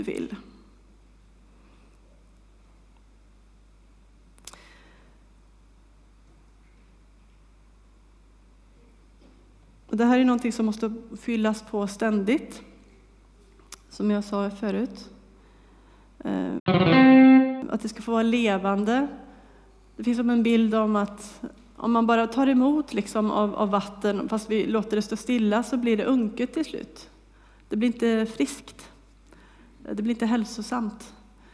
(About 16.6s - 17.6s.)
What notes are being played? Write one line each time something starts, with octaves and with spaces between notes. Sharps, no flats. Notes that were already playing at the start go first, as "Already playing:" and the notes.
F#3
F3
F#3
E3
C4